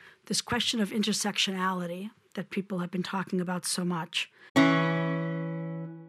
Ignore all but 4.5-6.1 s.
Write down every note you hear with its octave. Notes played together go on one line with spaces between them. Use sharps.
E3 C#4